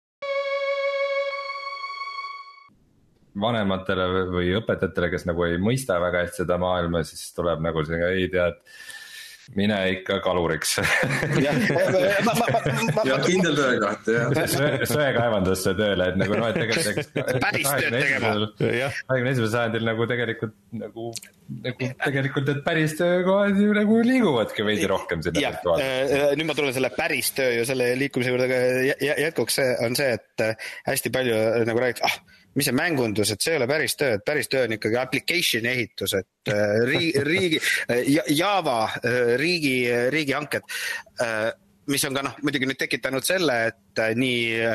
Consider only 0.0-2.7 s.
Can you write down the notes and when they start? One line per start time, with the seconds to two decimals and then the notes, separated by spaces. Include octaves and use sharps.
0.22 C#5
1.31 C#6